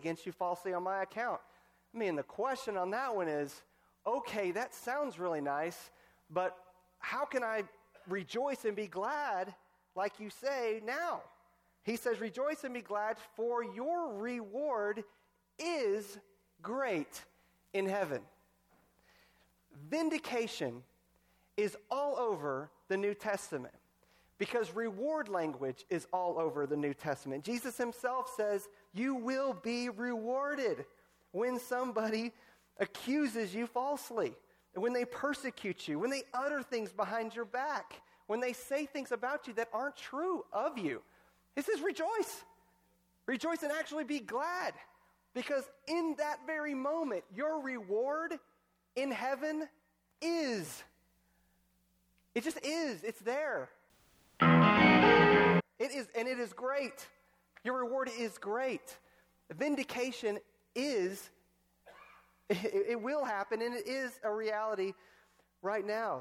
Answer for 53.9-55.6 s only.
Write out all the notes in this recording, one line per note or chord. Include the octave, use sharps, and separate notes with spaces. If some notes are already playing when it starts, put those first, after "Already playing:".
E2 C6 D#6 E6
G#3
B1 D#4 F#5
G#4 A#4 C5 A5
F2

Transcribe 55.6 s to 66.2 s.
It is, and it is great. Your reward is great. Vindication is, it, it will happen, and it is a reality right now.